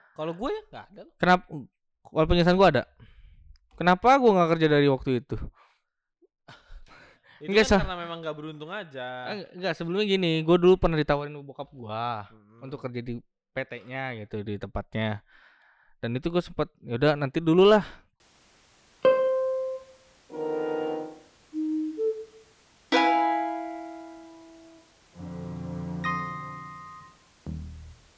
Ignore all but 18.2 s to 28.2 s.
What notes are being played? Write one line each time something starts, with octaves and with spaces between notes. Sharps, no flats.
C5
F2 D3 D#3 B3 A#4
D#4
A4
E4 B4 F5 G#5
F2 B2 D3
C6 D#6 A#6
D#1